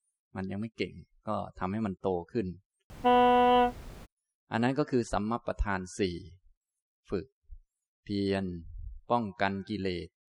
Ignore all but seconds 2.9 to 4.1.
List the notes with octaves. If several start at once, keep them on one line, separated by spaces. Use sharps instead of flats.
B3